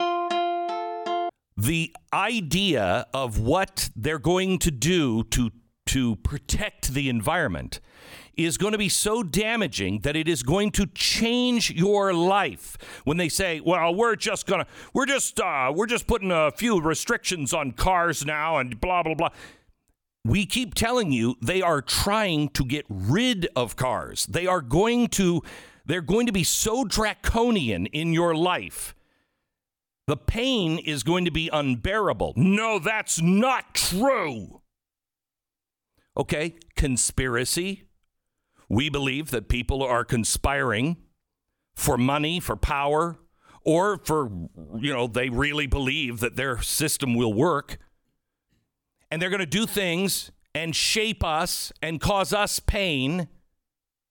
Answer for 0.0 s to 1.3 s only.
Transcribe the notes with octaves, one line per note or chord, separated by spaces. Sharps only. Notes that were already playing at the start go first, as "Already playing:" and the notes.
Already playing: F4 C6
F4
A4
F4